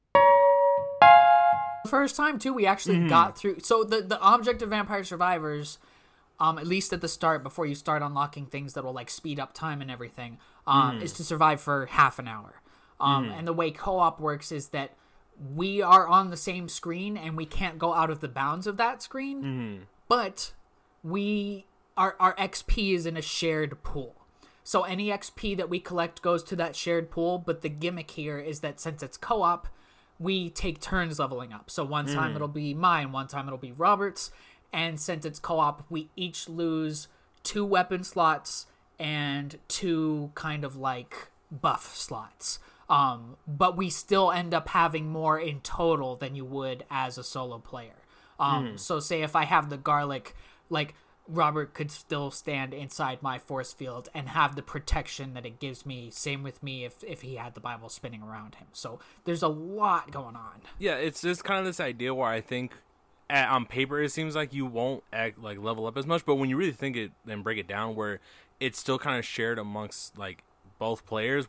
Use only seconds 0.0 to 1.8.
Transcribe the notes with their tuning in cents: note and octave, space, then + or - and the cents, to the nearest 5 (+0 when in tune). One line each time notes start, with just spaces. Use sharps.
C#5 +25 A#5 +35
F5 +0 G#5 +0 C6 +35